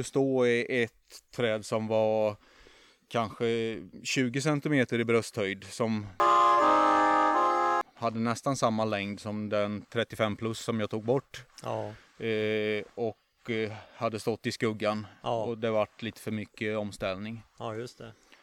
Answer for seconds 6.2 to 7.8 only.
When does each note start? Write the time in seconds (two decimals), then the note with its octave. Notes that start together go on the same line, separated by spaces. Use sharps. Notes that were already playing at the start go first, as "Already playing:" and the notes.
Already playing: F4 G#4 D5
6.57 C4 D#4 G#4 D5
7.33 C4 F4 G#4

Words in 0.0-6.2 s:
stå i ett träd som var kanske 20 centimeter i brösthöjd som